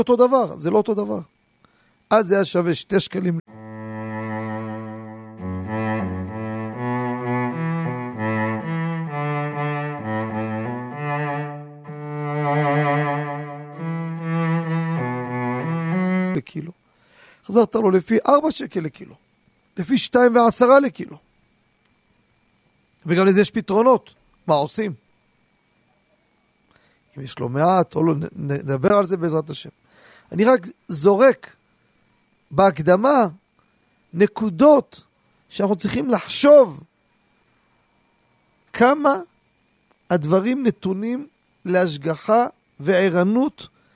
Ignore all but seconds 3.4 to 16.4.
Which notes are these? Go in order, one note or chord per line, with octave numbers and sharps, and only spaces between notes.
A2
F#2
A2
F#2
A2
B2
B2
E3
B2
A2
E3
D3
D3
A2
A2
B2
D3
D3
E3
E3
E3
B2
B2
E3
F#3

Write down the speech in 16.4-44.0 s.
לקילו. החזרת לו לפי 4 שקל לקילו, לפי 2 ו-10 לקילו. וגם לזה יש פתרונות, מה עושים? אם יש לו מעט או לא, נדבר על זה בעזרת השם. אני רק זורק בהקדמה נקודות שאנחנו צריכים לחשוב כמה הדברים נתונים להשגחה וערנות